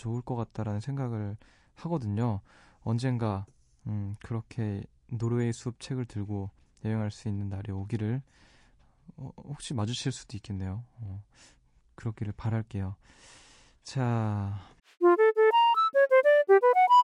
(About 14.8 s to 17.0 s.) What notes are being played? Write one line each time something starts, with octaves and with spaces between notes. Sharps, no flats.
F4
A4
A4
A#5
E6
C#5
C5
D5
G4
B4
F#5
B5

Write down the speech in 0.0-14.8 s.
좋을 것 같다라는 생각을 하거든요. 언젠가, 음, 그렇게 노르웨이 숲 책을 들고 여행할 수 있는 날이 오기를 어, 혹시 마주칠 수도 있겠네요. 어, 그렇기를 바랄게요. 자,